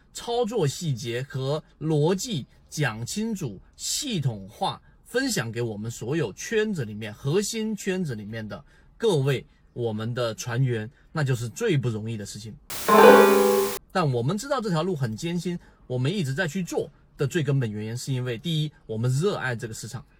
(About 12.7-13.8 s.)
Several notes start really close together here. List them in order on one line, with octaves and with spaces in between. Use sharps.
G#3 A3 G4 B4 C#4